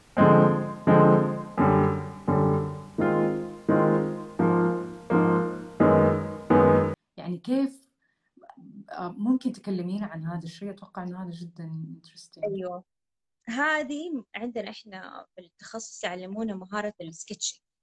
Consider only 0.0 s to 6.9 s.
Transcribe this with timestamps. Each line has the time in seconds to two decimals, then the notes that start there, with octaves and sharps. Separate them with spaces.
0.17 D3 F3 G#3 C4
0.87 D3 F3 G#3 C4
1.58 F#2 D3 G3
2.28 F#2 D3 G3
2.98 D#3 G#3 C4 F4
3.69 D#3 G#3 C4 F4
4.39 G#2 F3 A#3
5.10 G#2 F3 A#3
5.80 F#2 D#3 G#3 B3
6.50 F#2 D#3 G#3 B3